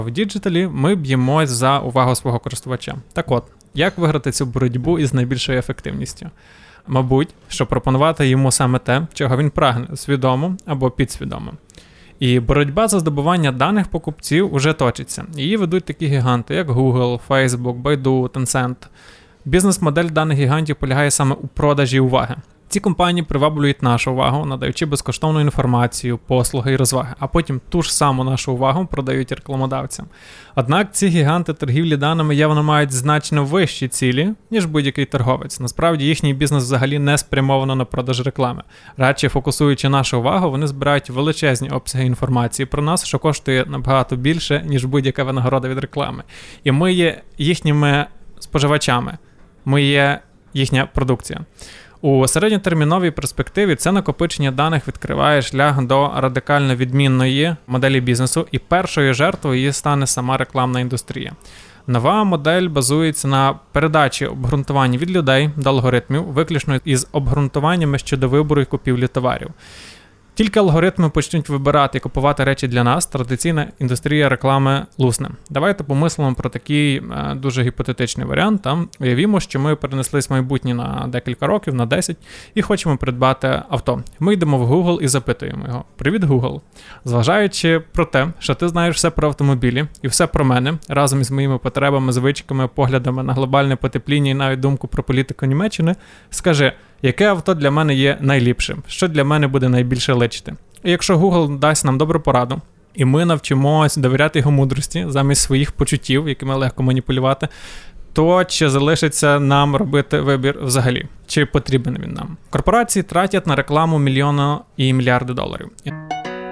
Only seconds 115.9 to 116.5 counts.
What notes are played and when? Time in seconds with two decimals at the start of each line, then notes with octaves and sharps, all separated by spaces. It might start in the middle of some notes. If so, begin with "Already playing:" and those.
Already playing: D#3
116.11 F#5
116.25 F#3 B3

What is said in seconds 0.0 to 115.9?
в діджиталі ми б'ємось за увагу свого користувача. Так от, як виграти цю боротьбу із найбільшою ефективністю? Мабуть, що пропонувати йому саме те, чого він прагне, свідомо або підсвідомо. І боротьба за здобування даних покупців уже точиться. Її ведуть такі гіганти, як Google, Facebook, Baidu, Tencent. Бізнес-модель даних гігантів полягає саме у продажі уваги. Ці компанії приваблюють нашу увагу, надаючи безкоштовну інформацію, послуги і розваги, а потім ту ж саму нашу увагу продають рекламодавцям. Однак ці гіганти торгівлі даними явно мають значно вищі цілі, ніж будь-який торговець. Насправді їхній бізнес взагалі не спрямовано на продаж реклами. Радше фокусуючи нашу увагу, вони збирають величезні обсяги інформації про нас, що коштує набагато більше, ніж будь-яка винагорода від реклами. І ми є їхніми споживачами, ми є їхня продукція. У середньотерміновій перспективі це накопичення даних відкриває шлях до радикально відмінної моделі бізнесу, і першою жертвою її стане сама рекламна індустрія. Нова модель базується на передачі обґрунтувань від людей до алгоритмів, виключно із обґрунтуваннями щодо вибору і купівлі товарів. Тільки алгоритми почнуть вибирати і купувати речі для нас, традиційна індустрія реклами лусне. Давайте помислимо про такий е, дуже гіпотетичний варіант. Там уявімо, що ми перенеслись в майбутнє на декілька років, на 10, і хочемо придбати авто. Ми йдемо в Google і запитуємо його: Привіт, Google! Зважаючи про те, що ти знаєш все про автомобілі і все про мене разом із моїми потребами, звичками, поглядами на глобальне потепління і навіть думку про політику Німеччини, скажи яке авто для мене є найліпшим, що для мене буде найбільше личити. І якщо Google дасть нам добру пораду, і ми навчимося довіряти його мудрості замість своїх почуттів, якими легко маніпулювати, то чи залишиться нам робити вибір взагалі, чи потрібен він нам? Корпорації тратять на рекламу мільйони і мільярди доларів. І